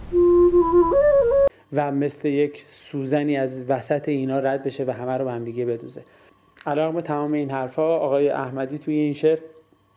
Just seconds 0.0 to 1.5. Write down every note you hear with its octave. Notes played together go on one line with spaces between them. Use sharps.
F4
F4
E4
F4
E4
C#5
D5
C#5
A#4
C#5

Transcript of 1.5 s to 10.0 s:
و مثل یک سوزنی از وسط اینا رد بشه و همه رو به همدیگه بدوزه. علیرغم تمام این حرفا آقای احمدی توی این شعر